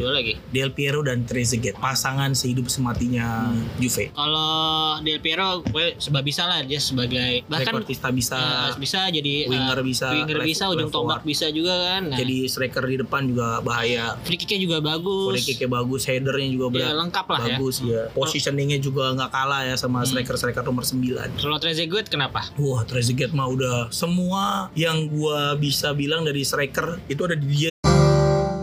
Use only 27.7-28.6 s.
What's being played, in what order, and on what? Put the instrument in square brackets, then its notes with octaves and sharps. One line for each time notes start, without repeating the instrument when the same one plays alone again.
[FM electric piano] D2 [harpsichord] F3 G3 D4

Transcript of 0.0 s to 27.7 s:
ya. dua lagi. Del Piero dan Trezeguet pasangan sehidup sematinya Hmm. Juve. Kalau Del Piero gue sebab bisa lah dia sebagai bahkan bisa, eh, bisa jadi eh, winger bisa, winger left- bisa ujung tombak bisa juga kan. Nah, jadi striker di depan juga bahaya. free kicknya juga bagus. Free kicknya bagus, headernya juga Ya, berat. lengkap lah ya. bagus ya. Positioningnya juga nggak kalah ya sama Hmm. striker-striker nomor 9. Kalau Trezeguet kenapa? Wah, Trezeguet mah udah semua yang gua bisa bilang dari striker itu ada di dia